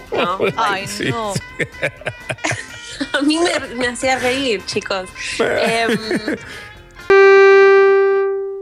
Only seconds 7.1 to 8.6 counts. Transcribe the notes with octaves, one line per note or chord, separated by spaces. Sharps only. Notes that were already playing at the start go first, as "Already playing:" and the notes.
Already playing: G4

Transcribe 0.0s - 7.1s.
No. Ay, Sí, no. A mí me, me hacía reír, chicos. Em,